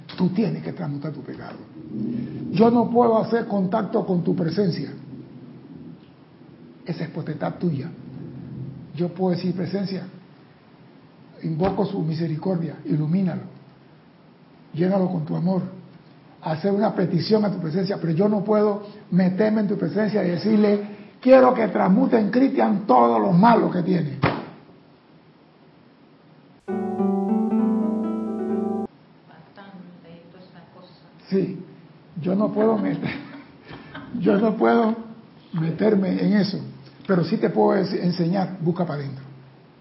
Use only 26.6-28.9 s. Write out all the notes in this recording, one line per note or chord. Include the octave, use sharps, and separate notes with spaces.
A2 G3 F#4
G3
A3
A3
A2 G3 B3
D#4
E4
G4
F#4
A2 G3 G4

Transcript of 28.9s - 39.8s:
Sí, yo no puedo meter, yo no puedo meterme en eso, pero sí te puedo enseñar, busca para adentro.